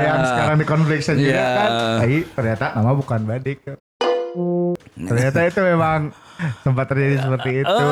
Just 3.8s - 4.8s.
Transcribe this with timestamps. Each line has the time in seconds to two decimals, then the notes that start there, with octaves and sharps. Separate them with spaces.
4.01 F4 B4
4.36 F3